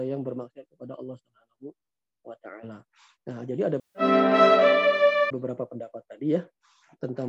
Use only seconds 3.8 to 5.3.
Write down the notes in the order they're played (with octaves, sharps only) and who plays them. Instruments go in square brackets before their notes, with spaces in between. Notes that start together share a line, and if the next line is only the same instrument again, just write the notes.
[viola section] D3 G3 C4 E5
E5
D5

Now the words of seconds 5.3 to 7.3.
beberapa pendapat tadi ya tentang